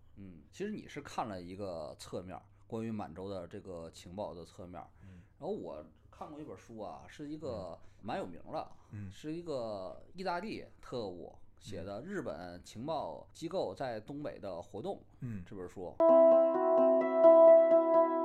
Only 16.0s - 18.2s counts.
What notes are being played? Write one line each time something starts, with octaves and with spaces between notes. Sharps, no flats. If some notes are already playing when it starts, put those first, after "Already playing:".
Already playing: E4
C4
C4
F#4
C4
E5
E4
E5
E4
E4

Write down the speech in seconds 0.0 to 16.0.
嗯，其实你是看了一个侧面，关于满洲的这个情报的侧面，嗯然后我看过一本书啊，是一个蛮有名的，嗯是一个意大利特务写的《日本情报机构在东北的活动》嗯这本书。